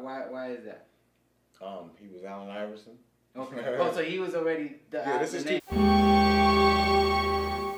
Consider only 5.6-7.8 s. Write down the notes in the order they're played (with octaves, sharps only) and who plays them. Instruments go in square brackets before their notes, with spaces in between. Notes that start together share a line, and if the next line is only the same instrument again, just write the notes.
[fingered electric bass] D#2 G#3 [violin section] G4 C#6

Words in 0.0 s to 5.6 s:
Why? Why, is that? Um, he was Allen Iverson. Okay. oh, so he was already the. Yeah, this is name.